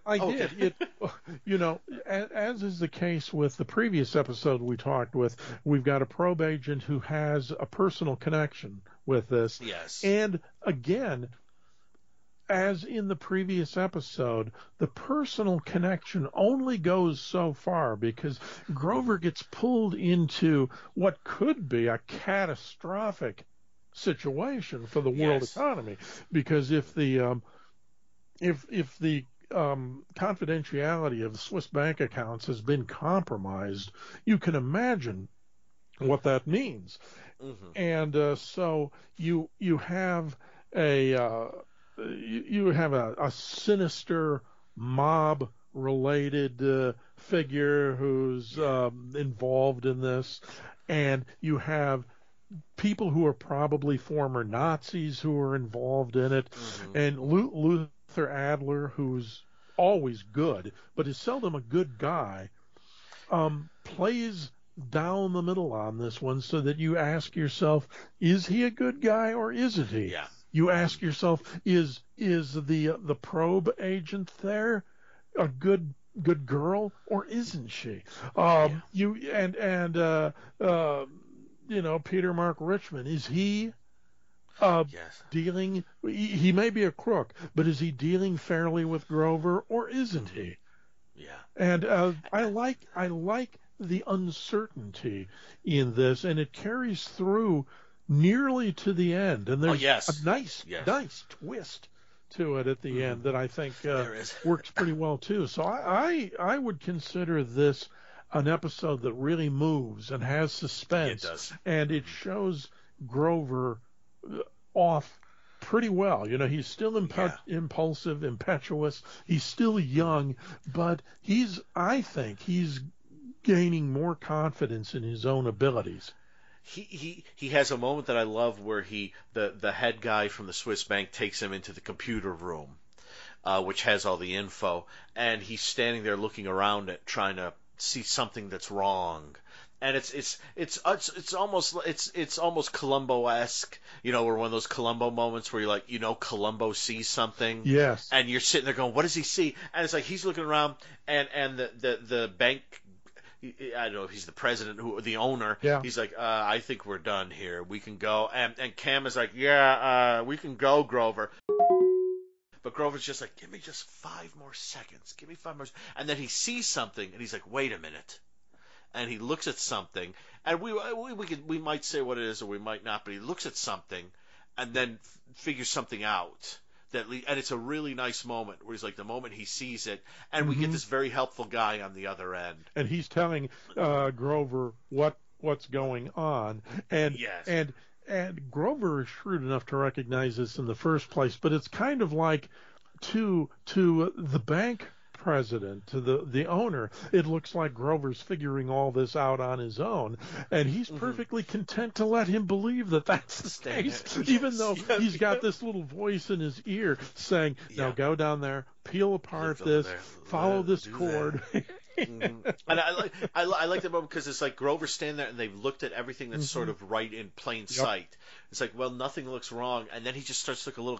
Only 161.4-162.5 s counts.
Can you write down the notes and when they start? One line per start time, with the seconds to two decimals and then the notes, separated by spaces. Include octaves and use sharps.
161.49 G#4
161.59 F5
161.70 F#4
161.80 F#4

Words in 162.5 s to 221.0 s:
But Grover's just like, Give me just five more seconds. Give me five more. And then he sees something, and he's like, Wait a minute. And he looks at something, and we we we, could, we might say what it is, or we might not. But he looks at something, and then f- figures something out. That le- and it's a really nice moment where he's like the moment he sees it, and we get this very helpful guy on the other end. and he's telling uh, Grover what what's going on, and Yes. and and Grover is shrewd enough to recognize this in the first place, but it's kind of like to to the bank president to the the owner it looks like Grover's figuring all this out on his own and he's perfectly content to let him believe that that's the case there. even Yes, though yes, he's got this little voice in his ear saying now go down there peel apart this there. follow Let- this that. cord Mhm. and I like I, I like the moment because it's like Grover's standing there and they've looked at everything that's sort of right in plain sight. It's like, well, nothing looks wrong, and then he just starts to look a little